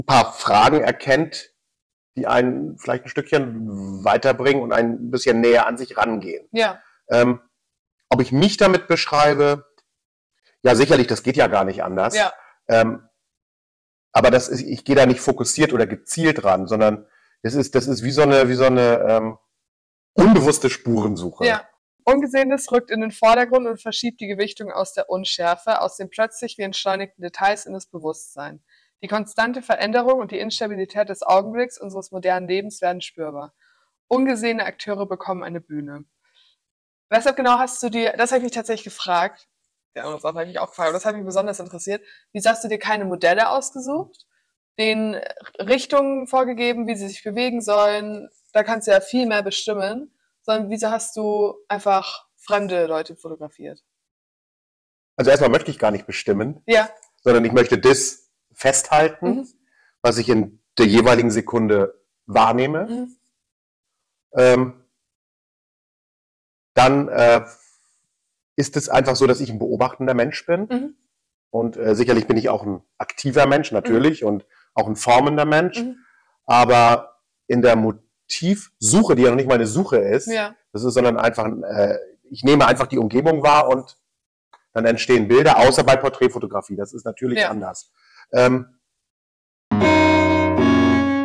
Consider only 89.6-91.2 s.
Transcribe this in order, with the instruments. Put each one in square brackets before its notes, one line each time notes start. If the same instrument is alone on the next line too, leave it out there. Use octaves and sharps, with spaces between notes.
[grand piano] G#2
[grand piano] F#2 [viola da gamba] D#4
[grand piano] F#2 A#2 [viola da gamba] C#4